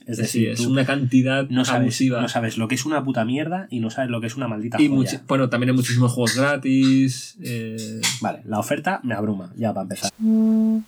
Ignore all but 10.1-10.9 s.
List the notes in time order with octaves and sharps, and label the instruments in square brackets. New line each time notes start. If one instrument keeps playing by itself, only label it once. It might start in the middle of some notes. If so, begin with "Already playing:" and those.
[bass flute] A3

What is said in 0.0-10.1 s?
Es Sí, decir, es una cantidad no sabes, abusiva. no sabes lo que es una puta mierda y no sabes lo que es una maldita y joya. bueno, también hay muchísimos juegos gratis. eh, Vale, la oferta me abruma, ya para empezar.